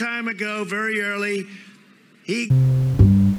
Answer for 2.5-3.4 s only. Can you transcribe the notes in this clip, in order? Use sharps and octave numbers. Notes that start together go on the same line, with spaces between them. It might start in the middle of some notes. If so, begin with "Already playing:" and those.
Already playing: C3
G2